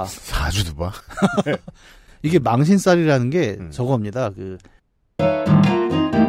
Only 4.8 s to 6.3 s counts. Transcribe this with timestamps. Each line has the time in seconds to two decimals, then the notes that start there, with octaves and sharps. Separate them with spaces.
5.19 D#4 A4 B4 C#5 E5 F5
5.46 A2 D3 D#3 G3 G#3
5.65 A3 A#3 F4 F#4 A#4
5.90 B3 C4 D#4 G#4
6.12 F3 A3 A#3 D#4 E4 G4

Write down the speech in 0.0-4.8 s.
사주도 봐. 이게 망신살이라는 게 음. 저겁니다. 그,